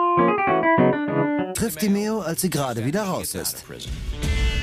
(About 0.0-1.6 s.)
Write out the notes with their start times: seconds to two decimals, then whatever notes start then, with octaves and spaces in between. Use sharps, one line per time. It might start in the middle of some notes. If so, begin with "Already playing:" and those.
Already playing: F4
0.17 F3 A#3 C#4
0.28 G#4
0.38 G4
0.47 E3 A3 C#4 F#4
0.63 E4
0.78 C#3 F#3 B3 D#4
0.93 D4
1.08 C#3 E3 G#3 D4
1.39 F#3